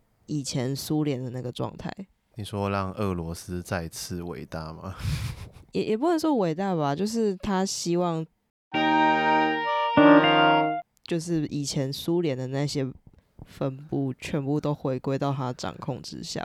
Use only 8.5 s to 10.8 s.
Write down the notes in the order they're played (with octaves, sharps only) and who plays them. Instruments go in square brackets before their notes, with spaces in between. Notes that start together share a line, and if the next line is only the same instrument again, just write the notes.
[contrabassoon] D#2 [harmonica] D#4 G5 A#5 [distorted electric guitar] A#4
[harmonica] D5
[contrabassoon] D#3 [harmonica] F3 C#4 [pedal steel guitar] D4
[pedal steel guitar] F5